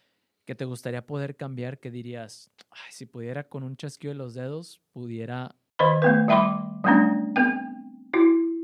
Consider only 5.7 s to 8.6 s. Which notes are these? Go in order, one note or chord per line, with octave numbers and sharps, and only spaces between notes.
D#3 C5 D#5 B5
A3 B3 B4
G3 E5 G5 B5 C6 D6
F#3 G3 A3 B3 C#4 D4
B3 C4 G5
E4 F#4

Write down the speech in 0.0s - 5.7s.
que te gustaría poder cambiar, que dirías, "Ay, si pudiera con un chasquido de los dedos, pudiera,